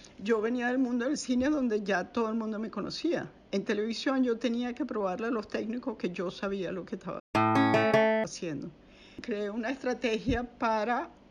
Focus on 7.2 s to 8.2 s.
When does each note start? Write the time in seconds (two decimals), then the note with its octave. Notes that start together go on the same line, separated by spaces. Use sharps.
7.35 A2
7.55 C#4
7.74 A3
7.94 A3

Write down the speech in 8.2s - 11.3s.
haciendo. Creé una estrategia para